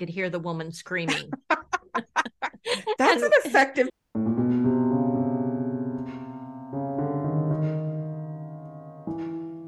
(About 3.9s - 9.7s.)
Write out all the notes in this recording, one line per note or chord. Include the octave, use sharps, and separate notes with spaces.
A2
A#2
B2
C3
C#3
C3
C#3
D3
D#3
D#3
E3